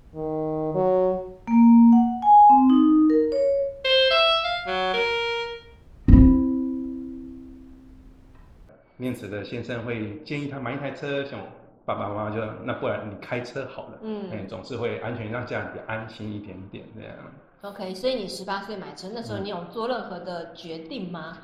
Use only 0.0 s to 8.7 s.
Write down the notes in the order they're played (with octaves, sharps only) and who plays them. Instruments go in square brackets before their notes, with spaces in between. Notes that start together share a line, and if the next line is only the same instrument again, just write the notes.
[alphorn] D#3
F#3
[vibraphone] A#3
F#5
G#5
C4
D#4
A#4
C#5
[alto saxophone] C5
E5
F5
F#3
A#4
[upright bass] C4 E4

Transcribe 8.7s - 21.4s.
念慈的先生会建议他买一台车，像我爸爸妈妈就那不然你开车好了，嗯，哎，总是会安全让家里安心一点点这样。OK，所以你十八岁买车，那时候你有做任何的决定吗？